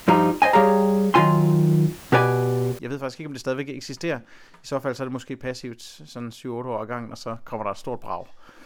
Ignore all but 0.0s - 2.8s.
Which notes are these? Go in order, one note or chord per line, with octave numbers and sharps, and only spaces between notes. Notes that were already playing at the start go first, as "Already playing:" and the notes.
G2 F3 G3 D#4 A#5
C5 D5 D#5 G#5
G3 G4 G#4 C#5 F5 A#5
D#3 F#3 F4 G#5 C6
B2 G4 B4 D5 G#5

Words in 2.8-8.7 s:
Jeg ved faktisk ikke, om det stadigvæk eksisterer. I så fald så er det måske passivt sådan 7-8 år gangen og så kommer der et stort brag.